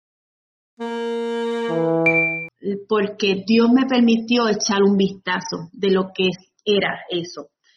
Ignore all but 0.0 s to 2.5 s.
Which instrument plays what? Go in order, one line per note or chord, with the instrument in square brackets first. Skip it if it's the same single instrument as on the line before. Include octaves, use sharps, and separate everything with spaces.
[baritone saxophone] A#3
[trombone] E3
[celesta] D7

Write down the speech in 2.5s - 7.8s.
porque Dios me permitió echar un vistazo de lo que era eso.